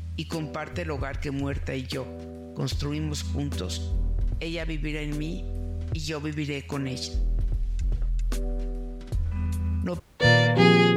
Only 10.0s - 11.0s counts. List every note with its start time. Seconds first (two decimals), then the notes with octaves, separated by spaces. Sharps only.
10.21 A#2 D#3 A#3 B4 D5
10.57 F3 C4 G4 G#4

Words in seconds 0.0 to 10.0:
y comparte el hogar que muerta y yo construimos juntos, ella vivirá en mí y yo viviré con ella. No